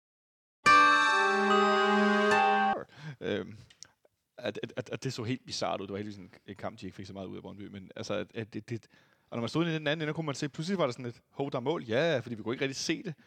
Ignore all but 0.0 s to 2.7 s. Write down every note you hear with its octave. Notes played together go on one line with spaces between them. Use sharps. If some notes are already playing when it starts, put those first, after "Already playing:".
D4 D5 A5 C#6 D6 E6 G6
G#3 G4
D#6
G5 A5